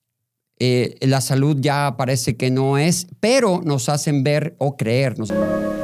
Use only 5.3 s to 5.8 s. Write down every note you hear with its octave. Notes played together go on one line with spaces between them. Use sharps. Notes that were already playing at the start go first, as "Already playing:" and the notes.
Already playing: G#2 F3 G#3 C#5
D#5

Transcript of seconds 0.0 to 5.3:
eh, la salud ya parece que no es, pero nos hacen ver o creer, nos